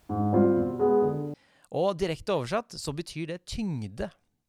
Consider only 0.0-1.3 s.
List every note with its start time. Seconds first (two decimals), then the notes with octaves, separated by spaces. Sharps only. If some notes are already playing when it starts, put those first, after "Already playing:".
0.09 G#2
0.33 G3 C4 F4
0.56 B2
0.79 G#3 B3
1.02 D3